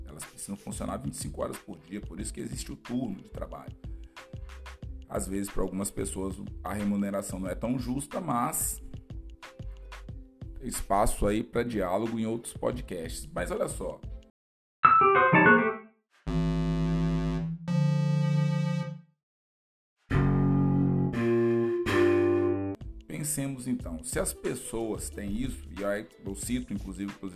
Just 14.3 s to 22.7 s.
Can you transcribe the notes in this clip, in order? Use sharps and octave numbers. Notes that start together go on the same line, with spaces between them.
E6
G4
F#4 C5 D#6
F3 G3 D#4 C#5 A5
A#3 G#4 C5 C#6 F#6
A3 G4
G#1 E3
D3 F3
F#1 F#2 C#4
A#2 F4
G2 F4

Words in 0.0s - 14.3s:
elas precisam funcionar 25 horas por dia, por isso que existe o turno de trabalho. Às vezes, para algumas pessoas, a remuneração não é tão justa, mas espaço aí para diálogo em outros podcasts. Mas olha só,